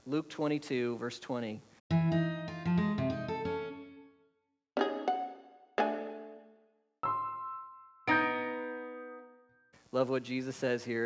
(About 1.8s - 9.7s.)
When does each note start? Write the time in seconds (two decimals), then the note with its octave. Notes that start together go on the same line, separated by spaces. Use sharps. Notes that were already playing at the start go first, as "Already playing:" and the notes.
1.91 E3
2.12 D#4
2.48 F4
2.65 F3
2.78 G#3
2.98 C3
3.10 D#4
3.28 A4
3.45 C#4
4.77 C#4 D#4 G#4
5.08 F#5
5.78 A3 D4 G#5
7.03 C6 E6
8.07 B3 D#4 G6 A#6 D7